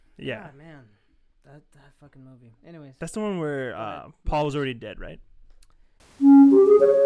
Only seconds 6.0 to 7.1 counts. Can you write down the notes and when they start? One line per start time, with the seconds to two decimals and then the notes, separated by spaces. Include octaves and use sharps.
6.21 C#4
6.51 G4
6.66 G#4
6.80 C#5